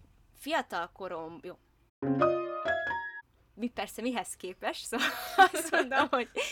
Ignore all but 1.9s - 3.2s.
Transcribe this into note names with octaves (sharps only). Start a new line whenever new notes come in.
C#3 C4
F4 D5 D#5 D#6
E5 F5 G#6
A#5 G#6